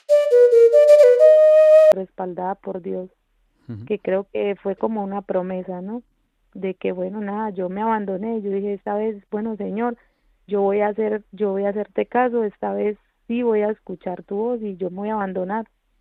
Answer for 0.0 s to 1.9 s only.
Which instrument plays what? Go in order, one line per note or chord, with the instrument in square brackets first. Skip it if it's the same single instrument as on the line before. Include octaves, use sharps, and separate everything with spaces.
[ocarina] D5
B4
A#4
D5
D5
D5
B4
D#5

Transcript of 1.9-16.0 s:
respaldada por Dios, que creo que fue como una promesa, ¿no? De que, bueno, nada, yo me abandoné, yo dije, esta vez, bueno, Señor, yo voy a hacer, yo voy a hacerte caso, esta vez sí voy a escuchar tu voz y yo me voy a abandonar.